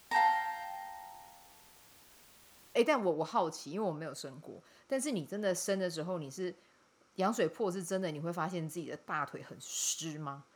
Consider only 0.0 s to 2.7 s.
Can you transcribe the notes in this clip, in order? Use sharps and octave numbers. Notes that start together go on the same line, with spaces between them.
F5 G5 A5 A#5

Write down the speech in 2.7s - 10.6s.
哎，但我我好奇，因为我没有生过，但是你真的生的时候，你是羊水破是真的？你会发现自己的大腿很湿吗？